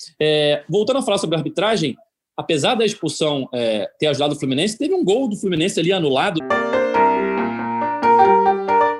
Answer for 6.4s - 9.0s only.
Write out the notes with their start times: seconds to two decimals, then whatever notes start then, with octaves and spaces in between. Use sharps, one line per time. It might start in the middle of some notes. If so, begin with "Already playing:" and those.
Already playing: C3
6.50 A#3 D5
6.73 D4 C5
6.94 C2 A#4
7.17 G3
7.38 A#2
7.59 A#2
7.81 D4
8.02 A#2 A#4
8.19 G4
8.25 G3 A#4
8.46 G3 G4
8.68 D4 A#4
8.81 D5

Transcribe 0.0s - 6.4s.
É, voltando a falar sobre a arbitragem, apesar da expulsão é, ter ajudado o Fluminense, teve um gol do Fluminense ali anulado